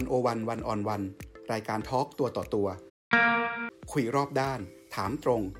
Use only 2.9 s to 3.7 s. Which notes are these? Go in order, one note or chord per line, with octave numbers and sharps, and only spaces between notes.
A#3